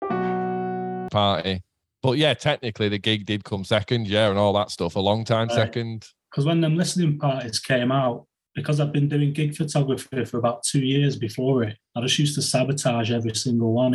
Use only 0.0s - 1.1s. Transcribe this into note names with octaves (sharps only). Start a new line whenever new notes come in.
G4
B2 F#3 F#4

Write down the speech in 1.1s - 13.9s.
party. But yeah, technically the gig did come second, yeah, and all that stuff. A long time right. second because when them listening parties came out, because I've been doing gig photography for about two years before it, I just used to sabotage every single one.